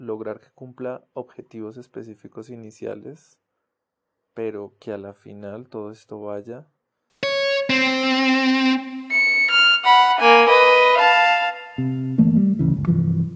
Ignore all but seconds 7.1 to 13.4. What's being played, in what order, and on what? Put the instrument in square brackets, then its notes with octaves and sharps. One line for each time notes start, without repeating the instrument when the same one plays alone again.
[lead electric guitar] C#5
C4
[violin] C#7
F6
F#5 B5
A#3 G#5
B4 D#5
F5 A5
[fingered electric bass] C3
G1 E3 A3 A#3
G3
A1 D2 C#3 E3
G1 C#2
G2 C3 E3 F3